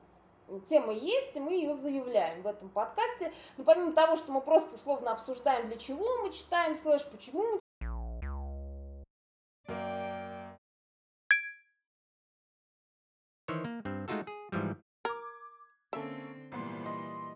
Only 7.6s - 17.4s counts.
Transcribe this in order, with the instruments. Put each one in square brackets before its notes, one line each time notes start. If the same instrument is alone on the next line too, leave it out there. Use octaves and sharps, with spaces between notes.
[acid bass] A#1
C#2
[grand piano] F#2 A#3 [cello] D5 G5
[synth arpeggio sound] G#6 D7
[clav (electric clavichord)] D#3 E3 C5 C#5
A#3
G2 C4
G#3 A3 D#4 F4 F#4 A4
G#4
G#2 E3 F3 G3
[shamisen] A#4 [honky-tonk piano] D6 G#6
[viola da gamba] D3 C4 [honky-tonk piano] A#3 C#4 A4 [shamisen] E5
[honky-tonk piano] G#1 B3 C6 [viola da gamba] A#2 E3 G3
[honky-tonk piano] D#5 [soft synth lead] C6